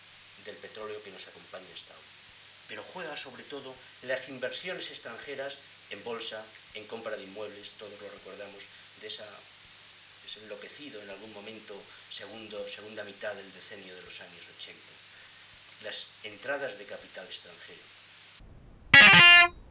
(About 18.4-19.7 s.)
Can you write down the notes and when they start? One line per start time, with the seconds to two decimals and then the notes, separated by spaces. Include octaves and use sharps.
18.94 C#4
19.01 G#3
19.07 G4
19.13 F3
19.20 F4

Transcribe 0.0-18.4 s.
del petróleo que nos acompaña hasta hoy. Pero juega sobre todo las inversiones extranjeras en bolsa, en compra de inmuebles, todos lo recordamos, de esa, ese enloquecido en algún momento, segunda mitad del decenio de los años 80. Las entradas de capital extranjero.